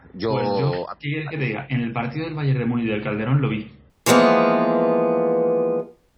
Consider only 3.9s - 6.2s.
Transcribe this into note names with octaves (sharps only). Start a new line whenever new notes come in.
E3 F3 G#3 A#3 B3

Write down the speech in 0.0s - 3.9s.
Yo, pues que te diga? En el partido del Bayern de Múnich del Calderón lo vi.